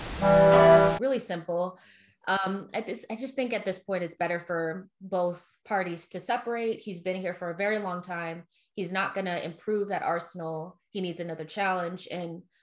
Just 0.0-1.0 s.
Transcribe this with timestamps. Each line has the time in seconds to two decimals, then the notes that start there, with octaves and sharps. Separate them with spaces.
0.21 E3 G3
0.52 B3 E4 A4 D5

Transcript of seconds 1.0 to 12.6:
really simple. Um, at this, I just think at this point it's better for both parties to separate. He's been here for a very long time. He's not going to improve at Arsenal. He needs another challenge, and